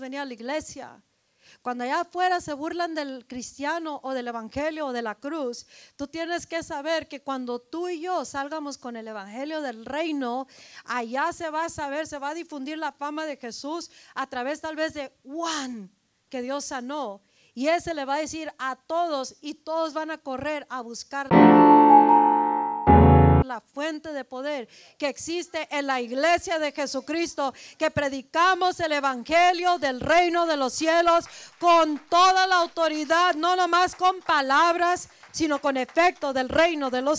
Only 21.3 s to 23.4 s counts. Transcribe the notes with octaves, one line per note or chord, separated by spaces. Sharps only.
F3 A3 D4 F#4 A#5
A#5
A5
A5
G#5
A#5
E2 C#3 F#3 A3 G#5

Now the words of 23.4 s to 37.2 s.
la fuente de poder que existe en la iglesia de Jesucristo, que predicamos el Evangelio del reino de los cielos con toda la autoridad, no nomás con palabras, sino con efecto del reino de los